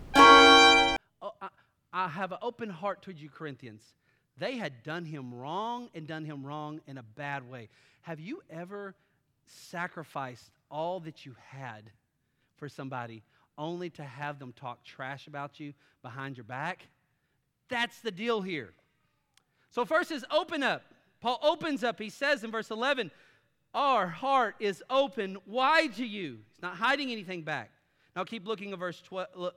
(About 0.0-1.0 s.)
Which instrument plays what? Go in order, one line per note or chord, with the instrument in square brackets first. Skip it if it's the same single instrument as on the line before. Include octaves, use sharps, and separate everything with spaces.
[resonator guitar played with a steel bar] C#4 E4 A#4 [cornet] G5